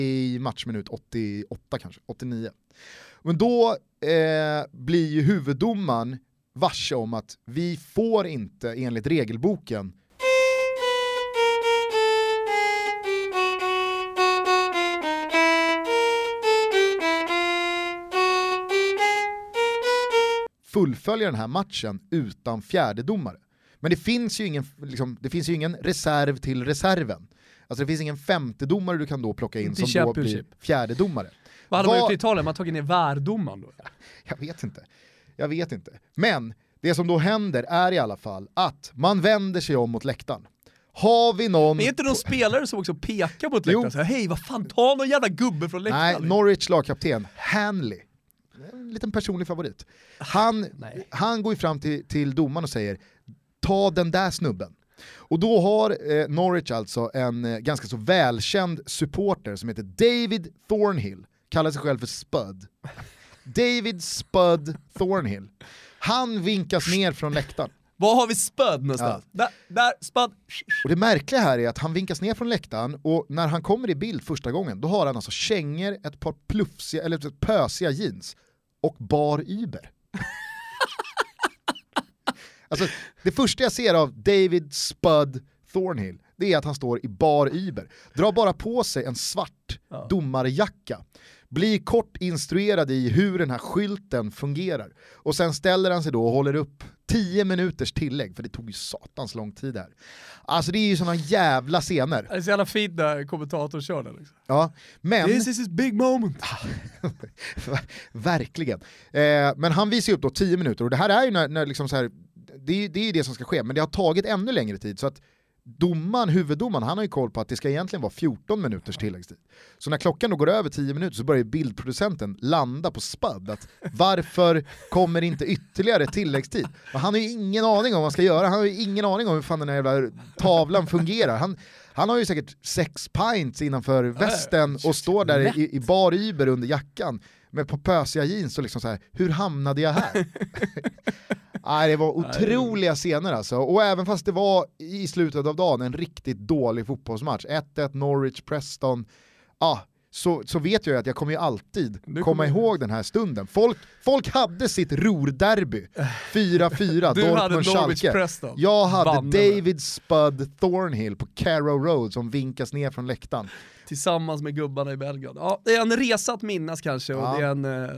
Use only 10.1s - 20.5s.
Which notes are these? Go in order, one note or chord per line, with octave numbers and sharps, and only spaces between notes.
C5
B4
A#4
A#4
A4
G#4
G4
F#4
F#4
F#4
F#4
F4
D#4
E4
A#4
A4
G4
E4
F4
F#4
G4
G#4
A#4
B4
A#4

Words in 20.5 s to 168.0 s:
fullfölja den här matchen utan fjärdedomare. Men det finns ju ingen, liksom, det finns ju ingen reserv till reserven. Alltså det finns ingen femtedomare du kan då plocka in som då blir fjärdedomare. Vad hade man gjort i Italien? Man tagit ner värdomaren då? Jag vet inte. Jag vet inte. Men det som då händer är i alla fall att man vänder sig om mot läktaren. Har vi någon... Men är inte någon spelare som också pekar mot läktaren? Så Hej, vad fan, ta någon jävla gubbe från läktaren. Nej, Norwich lagkapten, Hanley. En liten personlig favorit. Han, han går ju fram till, till domaren och säger, ta den där snubben. Och då har eh, Norwich alltså en eh, ganska så välkänd supporter som heter David Thornhill, kallar sig själv för Spud. David Spud Thornhill. Han vinkas ner från läktaren. Var har vi spöd någonstans? Ja. Där, där, spöd. Och det märkliga här är att han vinkas ner från läktaren och när han kommer i bild första gången då har han alltså kängor, ett par plufsiga, eller pösiga jeans och bar Uber. alltså det första jag ser av David Spud Thornhill det är att han står i bar Uber, drar bara på sig en svart ja. domarjacka blir kort instruerad i hur den här skylten fungerar. Och sen ställer han sig då och håller upp 10 minuters tillägg, för det tog ju satans lång tid här. Alltså det är ju sådana jävla scener. Det är så jävla fint när kommentatorn kör det. Liksom. Ja, men... This is his big moment. Verkligen. Eh, men han visar ju upp då 10 minuter, och det här är ju när, när liksom så här, det, det är ju det som ska ske, men det har tagit ännu längre tid. så att domaren, huvuddomaren, han har ju koll på att det ska egentligen vara 14 minuters tilläggstid. Så när klockan då går över 10 minuter så börjar bildproducenten landa på att varför kommer inte ytterligare tilläggstid? Och han har ju ingen aning om vad han ska göra, han har ju ingen aning om hur fan den här jävla tavlan fungerar. Han, han har ju säkert sex pints innanför västen och står där i, i bar Uber under jackan med på pösiga jeans och liksom så här, hur hamnade jag här? Nej, det var otroliga scener alltså. Och även fast det var i slutet av dagen en riktigt dålig fotbollsmatch, 1-1 Norwich, Preston, ah, så, så vet jag ju att jag kommer ju alltid kommer... komma ihåg den här stunden. Folk, folk hade sitt rorderby, 4-4, Dortmund Schalke. Jag hade Bandet. David Spud Thornhill på Carrow Road som vinkas ner från läktaren. Tillsammans med gubbarna i Belgrad. Ja, det är en resa att minnas kanske och Ja. det, är en, eh,